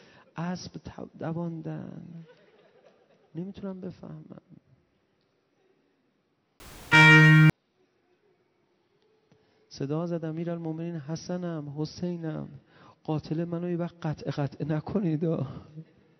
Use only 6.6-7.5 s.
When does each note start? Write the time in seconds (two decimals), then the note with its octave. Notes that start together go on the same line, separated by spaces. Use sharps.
6.92 D#3 A#4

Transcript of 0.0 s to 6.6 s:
اسب دواندن نمی‌تونم بفهمم.